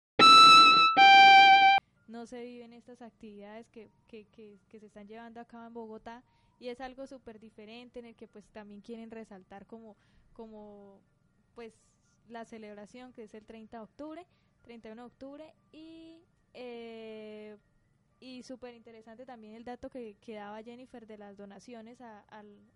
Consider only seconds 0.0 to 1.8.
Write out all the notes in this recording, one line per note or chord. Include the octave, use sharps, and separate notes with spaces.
E6
G5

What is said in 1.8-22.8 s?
no se viven estas actividades que, que, que, se están llevando a cabo en Bogotá y es algo súper diferente en el que pues también quieren resaltar como, como pues la celebración que es el 30 de octubre 31 de octubre y eh, y súper interesante también el dato que, que daba Jennifer de las donaciones a, al-